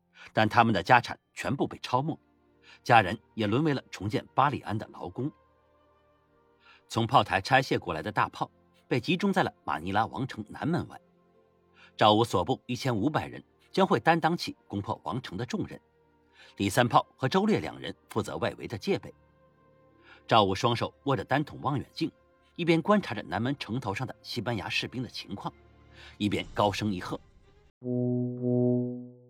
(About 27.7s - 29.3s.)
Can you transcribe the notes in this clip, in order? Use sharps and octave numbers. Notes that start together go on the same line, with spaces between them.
B2
B2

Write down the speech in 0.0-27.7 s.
但他们的家产全部被抄没，家人也沦为了重建巴里安的劳工。从炮台拆卸过来的大炮被集中在了马尼拉王城南门外，赵武所部一千五百人将会担当起攻破王城的重任，李三炮和周烈两人负责外围的戒备。赵武双手握着单筒望远镜，一边观察着南门城头上的西班牙士兵的情况，一边高声一喝